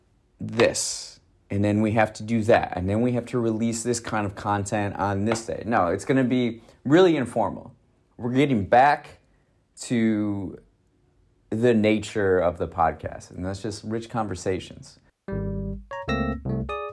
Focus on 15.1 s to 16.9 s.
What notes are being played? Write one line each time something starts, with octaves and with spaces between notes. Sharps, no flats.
G#1 G3
C#5 A#5
C#2 A3 A#3 C4 E6 A#6
C2 A3
G#4 D5 D#6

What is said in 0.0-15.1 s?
this and then we have to do that and then we have to release this kind of content on this day. No it's going to be really informal. We're getting back to the nature of the podcast and that's just rich conversations.